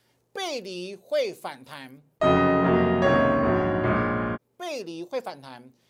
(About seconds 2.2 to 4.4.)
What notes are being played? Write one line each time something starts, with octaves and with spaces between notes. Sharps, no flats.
F1 F2 C#3 F#3 D#5
F2 C3 F#3 A#3
C#2 C3 D#3 A#3 C#5
A#1 G#2 F#3
A#1 A#2 G#3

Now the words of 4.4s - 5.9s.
背离会反弹，